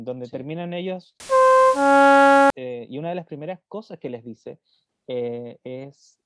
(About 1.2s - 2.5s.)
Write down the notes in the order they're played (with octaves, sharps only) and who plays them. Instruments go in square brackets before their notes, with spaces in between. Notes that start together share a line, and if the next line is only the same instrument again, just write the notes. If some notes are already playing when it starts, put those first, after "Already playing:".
[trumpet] C5
C#4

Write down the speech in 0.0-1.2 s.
donde Sí. terminan ellos,